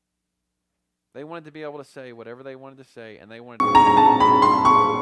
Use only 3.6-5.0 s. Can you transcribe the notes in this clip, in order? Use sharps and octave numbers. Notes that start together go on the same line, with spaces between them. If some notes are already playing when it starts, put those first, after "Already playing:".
Already playing: C#6
A#5
A#5
A5
B5
C6
C#6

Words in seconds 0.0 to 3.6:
They wanted to be able to say whatever they wanted to say, and they wanted